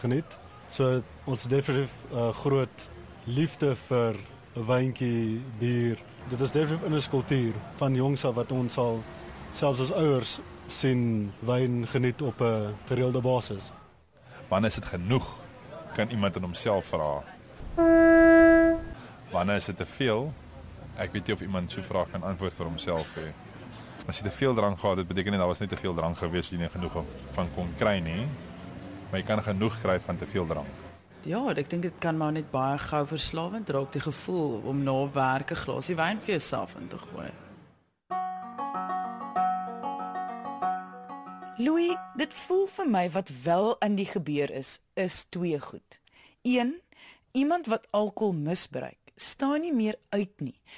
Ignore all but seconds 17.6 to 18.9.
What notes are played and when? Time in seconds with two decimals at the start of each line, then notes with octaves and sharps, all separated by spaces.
17.79 E4